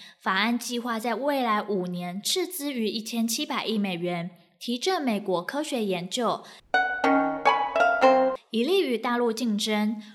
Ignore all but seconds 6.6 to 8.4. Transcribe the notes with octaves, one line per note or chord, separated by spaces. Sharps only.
F#5
D#3 C#4
C#5 G#5 B5
E5 F5
F#3 C4 C5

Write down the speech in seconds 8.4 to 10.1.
以利于大陆竞争。